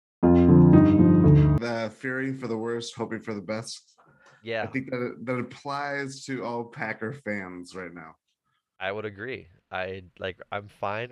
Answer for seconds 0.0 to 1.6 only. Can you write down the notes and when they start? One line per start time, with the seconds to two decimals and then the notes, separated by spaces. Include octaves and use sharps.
0.23 F2 F4
0.48 D3 F3
0.73 G2 D#4
0.99 F3
1.24 D2